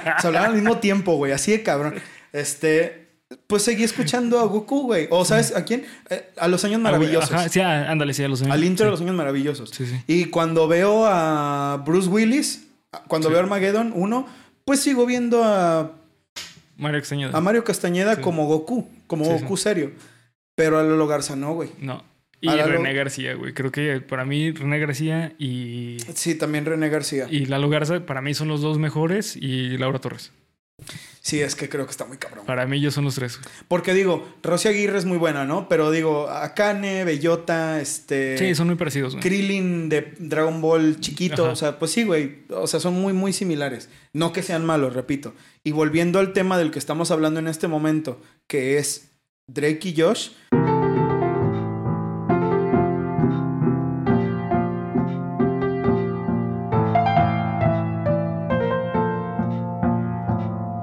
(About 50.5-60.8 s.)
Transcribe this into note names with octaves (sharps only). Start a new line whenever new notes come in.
C3 E3 A#4
A4
G4
C3 E3 A4
G4
F4
G4
A2 E3
A2 E3
C3 F3 F4
A4
G4
C3 F3 F4
C3 E3
C3 E3
A#2 F3 G4
A#2 F3 F4
C3 F3
C3 F3 G4
G4
A#2 F3 G4
A#2 F3
A2 E3 A4
F5
G5
A2 E3 F5
A2 E3 E5
A2 E3 D5
A#2 F3 C5
A#4
C5
A#2 F3 A4
A#2 F3
A#2 F3
A2 F3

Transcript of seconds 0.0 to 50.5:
se hablaban al mismo tiempo, güey, así de cabrón. Este, pues seguí escuchando a Goku, güey. O sabes a quién? Eh, a los años maravillosos. Ajá, sí, ándale, sí, a los años. Al intro de los años maravillosos. Sí, sí. Y cuando veo a Bruce Willis, cuando veo Armageddon 1, pues sigo viendo a, Mario Castañeda. a Mario Castañeda Sí. como Goku, como Sí, Goku serio. Pero a Lolo Garza no, güey. No. Y A Lalo- René García, güey. Creo que para mí René García y, Sí, también René García. y Lalo Garza, para mí son los dos mejores y Laura Torres. Sí, es que creo que está muy cabrón. Para mí ellos son los tres. Porque digo, Rosy Aguirre es muy buena, ¿no? Pero digo, Akane, Bellota, este. Sí, son muy parecidos, güey. Krillin de Dragon Ball chiquito, Ajá. o sea, pues sí, güey, o sea, son muy, muy similares. No que sean malos, repito. Y volviendo al tema del que estamos hablando en este momento, que es Drake y Josh,